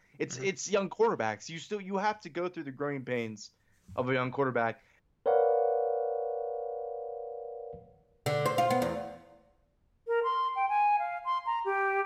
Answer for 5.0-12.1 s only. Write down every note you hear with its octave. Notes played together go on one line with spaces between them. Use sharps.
A#4 B4 C#5 D5 F5 F#5
D3
C5
F4
B3
E2
A#4
C6
G5
G#5
F5
C6
A#5
G4